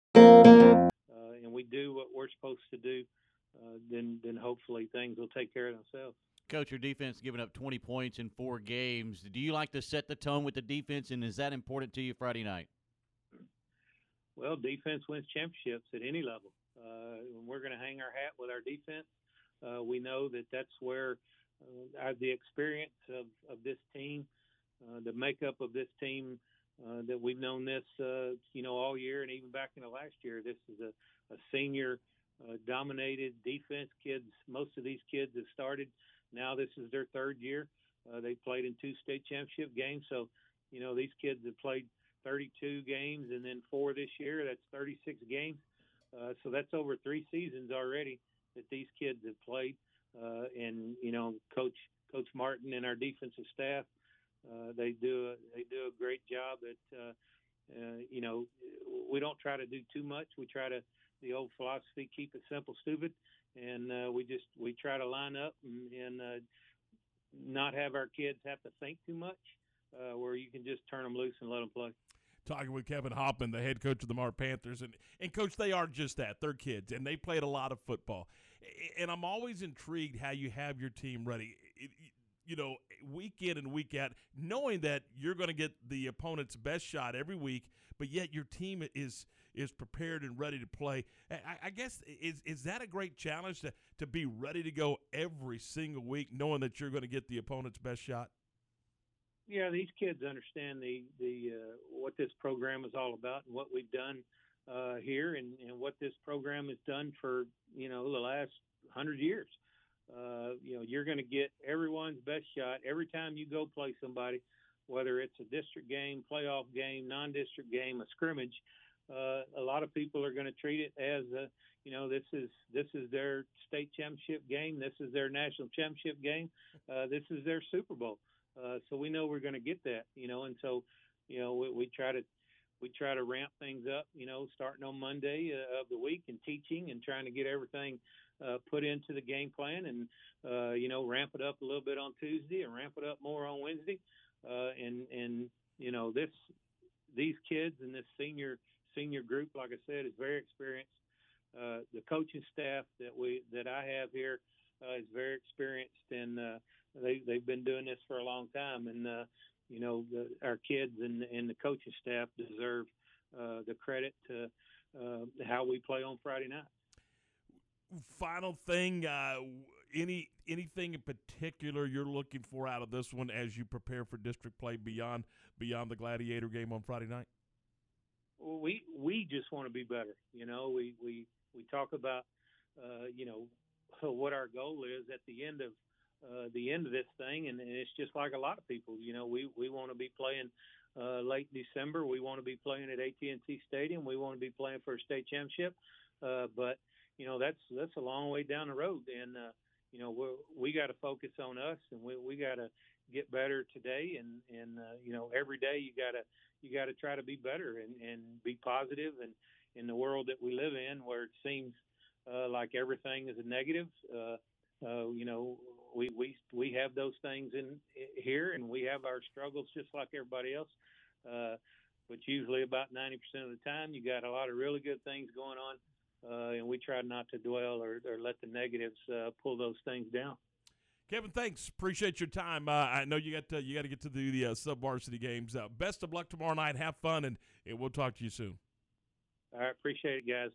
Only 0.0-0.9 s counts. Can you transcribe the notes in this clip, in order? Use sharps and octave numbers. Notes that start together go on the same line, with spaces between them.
F2 A#3 A#4
A#3 A#4
F2